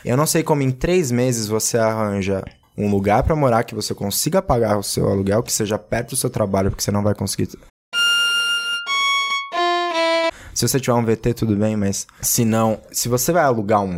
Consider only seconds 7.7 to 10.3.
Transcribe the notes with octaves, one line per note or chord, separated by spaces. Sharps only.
F6
C#6
F4
E4